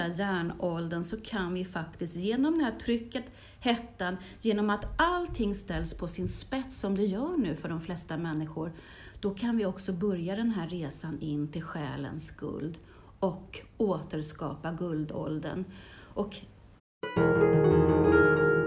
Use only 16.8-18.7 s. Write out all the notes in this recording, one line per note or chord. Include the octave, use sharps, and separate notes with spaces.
B4
E1 A#4
E1
G#4
D#3
F#4
E2
E1 F#4
E2 G#4
A#4
E2
A#4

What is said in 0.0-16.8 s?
där järnåldern så kan vi faktiskt genom det här trycket, hettan, genom att allting ställs på sin spets som det gör nu för de flesta människor, då kan vi också börja den här resan in till själens guld och återskapa guldåldern. Och